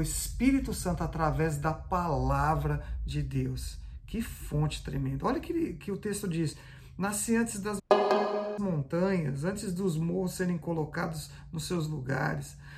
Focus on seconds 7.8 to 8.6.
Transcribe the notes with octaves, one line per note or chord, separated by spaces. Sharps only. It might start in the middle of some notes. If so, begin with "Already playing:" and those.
G#3
G#3